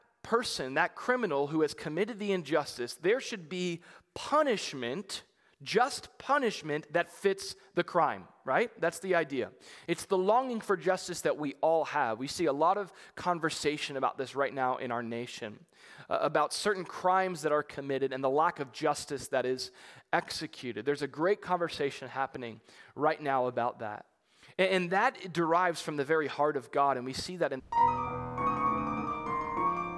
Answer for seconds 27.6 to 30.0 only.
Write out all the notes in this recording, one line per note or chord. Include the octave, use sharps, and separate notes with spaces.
A#5
E2 B2 B5
D#6
D6
E2 B2
D2 C3 E3 C#6
D#6
C#6
D2 C3 E3 D6
D#6
D6
G#2 D#3 D#6
D6
G#2 D#3 C6
C6
G#2 F3 C#6
D6
D6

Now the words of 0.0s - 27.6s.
person, that criminal who has committed the injustice, there should be punishment just punishment that fits the crime, right? That's the idea. It's the longing for justice that we all have. We see a lot of conversation about this right now in our nation, uh, about certain crimes that are committed and the lack of justice that is executed. There's a great conversation happening right now about that. And, and that derives from the very heart of God, and we see that in